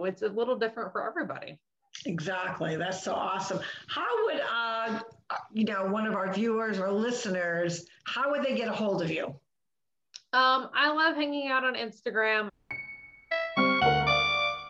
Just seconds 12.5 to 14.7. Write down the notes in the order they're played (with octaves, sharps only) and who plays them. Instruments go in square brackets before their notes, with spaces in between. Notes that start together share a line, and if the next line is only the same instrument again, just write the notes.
[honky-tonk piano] C#7
[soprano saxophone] E5
[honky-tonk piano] G3 C4 F6 [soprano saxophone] C#6
[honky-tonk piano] D2 A#4 [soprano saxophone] F#5
[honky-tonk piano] D5 F5 [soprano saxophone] D6